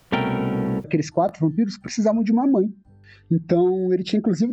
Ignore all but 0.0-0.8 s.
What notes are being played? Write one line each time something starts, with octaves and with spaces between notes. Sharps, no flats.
C2 B2 A3 C#4 A#4 G5